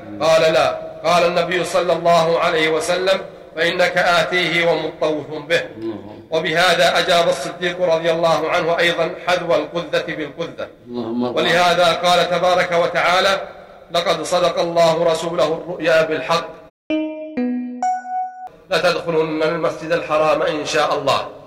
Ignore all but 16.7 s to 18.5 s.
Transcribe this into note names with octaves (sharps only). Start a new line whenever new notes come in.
D#4
B3
F#5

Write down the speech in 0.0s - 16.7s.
قال لا. قال النبي صلى الله عليه وسلم فإنك آتيه ومطوف به. وبهذا أجاب الصديق رضي الله عنه أيضا حذو القذة بالقذة. ولهذا قال تبارك وتعالى لقد صدق الله رسوله الرؤيا بالحق